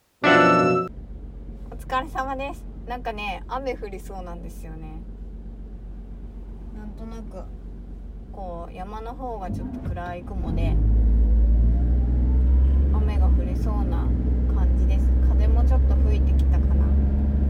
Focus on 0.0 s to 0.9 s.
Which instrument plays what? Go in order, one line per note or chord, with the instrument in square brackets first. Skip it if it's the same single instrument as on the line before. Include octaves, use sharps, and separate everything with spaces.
[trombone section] F#2 B2 F3 [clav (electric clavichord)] D4 E5 F#5 [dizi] E6